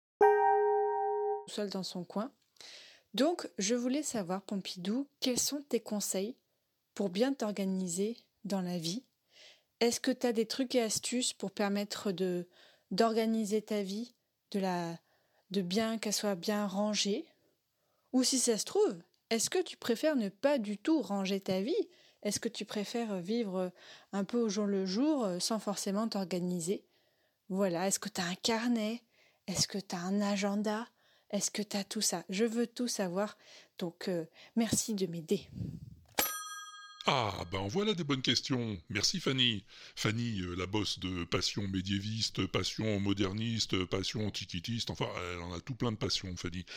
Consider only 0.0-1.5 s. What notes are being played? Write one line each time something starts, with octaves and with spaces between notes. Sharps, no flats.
G#4 G5 A#5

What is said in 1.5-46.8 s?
seul dans son coin. Donc, je voulais savoir, Pompidou, quels sont tes conseils pour bien t'organiser dans la vie? Est-ce que tu as des trucs et astuces pour permettre de d'organiser ta vie, de la de bien qu'elle soit bien rangée? Ou si ça se trouve, est-ce que tu préfères ne pas du tout ranger ta vie? Est-ce que tu préfères vivre un peu au jour le jour euh, sans forcément t'organiser? Voilà, est-ce que tu as un carnet? Est-ce que tu as un agenda? Est-ce que tu as tout ça? Je veux tout savoir. Donc euh, merci de m'aider. Ah, ben voilà des bonnes questions. Merci Fanny. Fanny, euh, la bosse de passion médiéviste, passion moderniste, passion antiquitiste, enfin, elle en a tout plein de passions, Fanny.